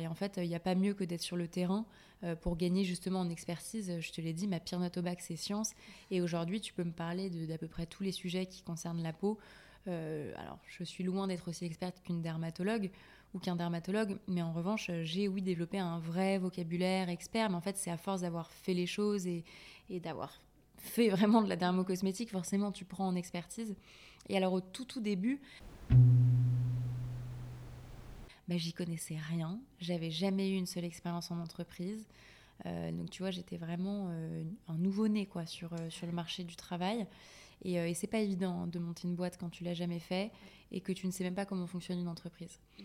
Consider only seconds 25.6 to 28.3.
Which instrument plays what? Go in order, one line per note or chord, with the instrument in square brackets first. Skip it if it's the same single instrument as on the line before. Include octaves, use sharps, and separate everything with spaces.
[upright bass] B2 C4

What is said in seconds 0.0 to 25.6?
Et en fait, il n'y a pas mieux que d'être sur le terrain euh, pour gagner justement en expertise. Je te l'ai dit, ma pire note au bac, c'est science. Et aujourd'hui, tu peux me parler d'à peu près tous les sujets qui concernent la peau. Euh, alors, je suis loin d'être aussi experte qu'une dermatologue ou qu'un dermatologue, mais en revanche, j'ai oui développé un vrai vocabulaire expert. Mais en fait, c'est à force d'avoir fait les choses et d'avoir fait vraiment de la dermocosmétique, forcément, tu prends en expertise. Et alors au tout tout début,